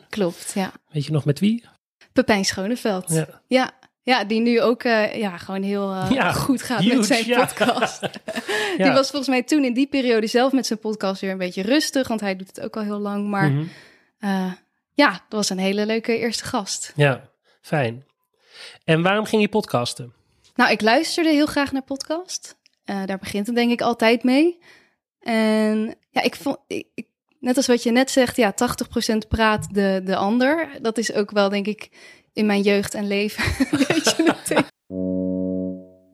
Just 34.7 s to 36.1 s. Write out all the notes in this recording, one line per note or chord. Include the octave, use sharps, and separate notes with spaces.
F#2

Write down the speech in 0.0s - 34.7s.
klopt. Ja. Weet je nog met wie? Pepijn Schoneveld. Ja. Ja, ja die nu ook ja, gewoon heel Ja, goed gaat huge, met zijn ja. podcast. Ja. Die was volgens mij toen in die periode zelf met zijn podcast weer een beetje rustig, want hij doet het ook al heel lang. Maar Mhm. ja, dat was een hele leuke eerste gast. Ja, fijn. En waarom ging je podcasten? Nou, ik luisterde heel graag naar podcast. Eh, daar begint het denk ik altijd mee. En ja, ik vond, ik, net als wat je net zegt, ja, 80% praat de, de ander. Dat is ook wel, denk ik, in mijn jeugd en leven.